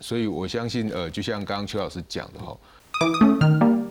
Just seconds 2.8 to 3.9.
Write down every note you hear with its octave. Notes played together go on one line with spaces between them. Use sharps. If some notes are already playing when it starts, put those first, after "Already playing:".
D#6
E3 D6
D#6
A3 C#4
D#3 F6
G3 A#3